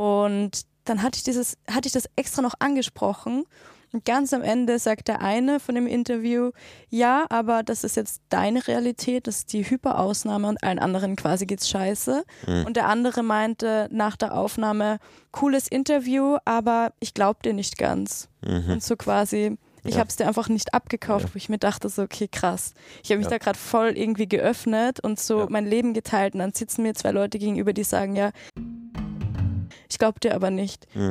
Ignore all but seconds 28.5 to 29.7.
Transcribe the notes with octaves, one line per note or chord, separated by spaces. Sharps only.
A#3
D#3 G#3
G#2
A1 F#2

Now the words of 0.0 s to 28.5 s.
Und dann hatte ich dieses, hatte ich das extra noch angesprochen und ganz am Ende sagt der eine von dem Interview, ja, aber das ist jetzt deine Realität, das ist die Hyperausnahme und allen anderen quasi geht's scheiße. Mhm. Und der andere meinte nach der Aufnahme, cooles Interview, aber ich glaub dir nicht ganz. Mhm. Und so quasi, ich ja. habe es dir einfach nicht abgekauft, ja. wo ich mir dachte, so, okay, krass. Ich habe mich ja. da gerade voll irgendwie geöffnet und so ja. mein Leben geteilt. Und dann sitzen mir zwei Leute gegenüber, die sagen, ja,